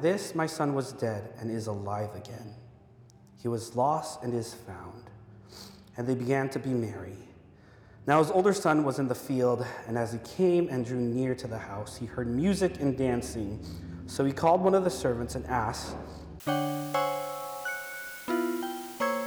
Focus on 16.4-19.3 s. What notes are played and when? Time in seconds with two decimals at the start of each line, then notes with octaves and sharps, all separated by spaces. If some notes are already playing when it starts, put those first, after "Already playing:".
16.47 D3 D4 C#5 F#5 G5
16.94 C5 C#5 F#5 G#5 C#6 E6
17.65 F#6 C#7
18.28 B3 E4 F4
18.63 G5
19.00 A#3 C5 C#5 C#6 E6 G#6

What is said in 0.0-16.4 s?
this my son was dead and is alive again. He was lost and is found. And they began to be merry. Now his older son was in the field, and as he came and drew near to the house, he heard music and dancing. So he called one of the servants and asked